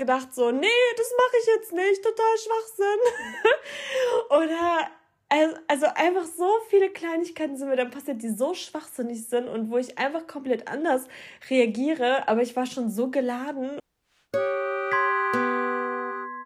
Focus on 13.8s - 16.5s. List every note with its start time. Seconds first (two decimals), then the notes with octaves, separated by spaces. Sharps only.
14.34 G4 C#5 D#6 F#6
14.92 C6 G#6 B6
15.33 B3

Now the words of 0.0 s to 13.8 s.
gedacht so, nee, das mache ich jetzt nicht, total Schwachsinn. Oder also einfach so viele Kleinigkeiten sind mir dann passiert, die so schwachsinnig sind und wo ich einfach komplett anders reagiere, aber ich war schon so geladen